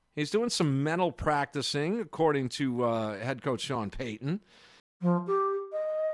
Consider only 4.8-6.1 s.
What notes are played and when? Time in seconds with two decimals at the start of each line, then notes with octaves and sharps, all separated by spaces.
5.01 F3
5.27 G4
5.72 D#5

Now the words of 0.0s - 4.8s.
He's doing some mental practicing, according to uh, head coach Sean Payton.